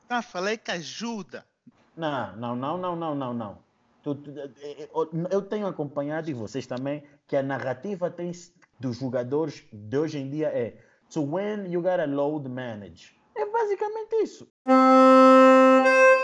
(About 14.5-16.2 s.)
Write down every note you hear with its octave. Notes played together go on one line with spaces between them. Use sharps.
C4
C5